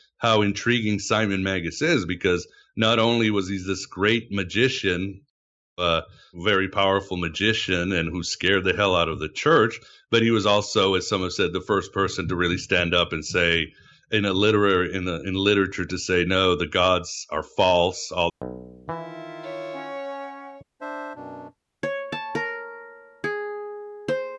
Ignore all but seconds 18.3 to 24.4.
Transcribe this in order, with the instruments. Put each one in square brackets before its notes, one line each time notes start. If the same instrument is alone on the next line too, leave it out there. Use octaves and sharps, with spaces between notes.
[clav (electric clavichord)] B1
[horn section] D#3 E4 F4 [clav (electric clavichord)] E3 [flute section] E5
[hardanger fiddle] C#5
[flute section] C#4 F#5 G#5
[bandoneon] D4 C5 E5
F#2 B2 D4
[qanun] C#5
A5
A#4
G#4
C5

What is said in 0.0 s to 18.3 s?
how intriguing Simon Magus is because not only was he this great magician a very powerful magician and who scared the hell out of the church. But he was also, as some have said, the first person to really stand up and say, in a literary in, a, in literature, to say, no, the gods are false, all